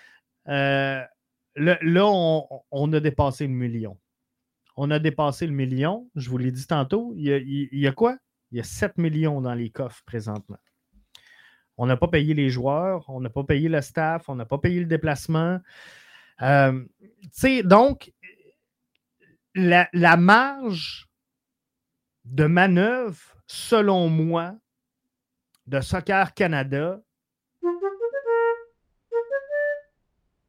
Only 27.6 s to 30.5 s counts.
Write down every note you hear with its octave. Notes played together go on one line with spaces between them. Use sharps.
F4
G4
A#4
C#5
A#4
A#4
C#5
D5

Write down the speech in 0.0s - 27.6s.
Euh, là, on, a dépassé le million. On a dépassé le million. Je vous l'ai dit tantôt. Il y a quoi? Il y a 7 millions dans les coffres présentement. On n'a pas payé les joueurs, on n'a pas payé le staff, on n'a pas payé le déplacement. Euh, donc, la marge de manœuvre, selon moi, de Soccer Canada